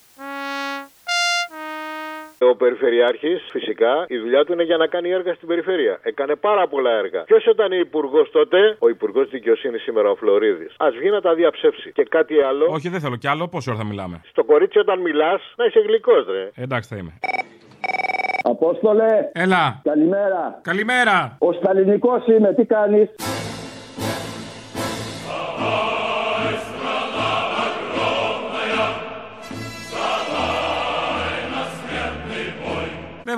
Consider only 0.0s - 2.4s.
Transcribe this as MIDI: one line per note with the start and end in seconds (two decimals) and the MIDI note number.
0.19 0.83 61
1.08 1.43 77
1.51 2.31 63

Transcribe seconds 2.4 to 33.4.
ο περιφερειάρχης, φυσικά, η δουλειά του είναι για να κάνει έργα στην περιφέρεια. Έκανε πάρα πολλά έργα. Ποιος ήταν υπουργός τότε, ο υπουργός δικαιοσύνης σήμερα, ο Φλωρίδης. Α βγει να τα διαψεύσει. Και κάτι άλλο, Όχι, δεν θέλω κι άλλο. Πόση ώρα θα μιλάμε; στο κορίτσι όταν μιλάς, να είσαι γλυκός, ρε. Εντάξει, θα είμαι. Απόστολε. Έλα. Καλημέρα. Καλημέρα. Ο Σταλινικός είμαι, τι κάνεις; Δεν